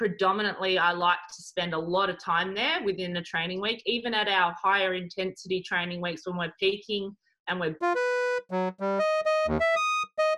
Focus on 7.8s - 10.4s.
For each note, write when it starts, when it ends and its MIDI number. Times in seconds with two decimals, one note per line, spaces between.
7.82 7.93 65
7.95 8.38 71
8.51 8.69 54
8.80 8.99 55
8.99 9.21 75
9.26 9.46 75
9.47 9.58 39
9.60 9.75 76
9.76 10.03 87
10.18 10.33 75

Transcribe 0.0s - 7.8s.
predominantly I like to spend a lot of time there within the training week, even at our higher intensity training weeks when we're peaking and we're